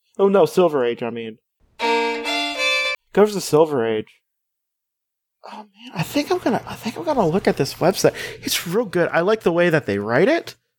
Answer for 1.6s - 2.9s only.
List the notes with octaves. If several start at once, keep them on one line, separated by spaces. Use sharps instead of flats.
A#3 D4
D4 F5
C5 D5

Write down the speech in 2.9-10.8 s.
covers the silver age. Oh man, I think I'm gonna. I think I'm gonna look at this website. It's real good. I like the way that they write it.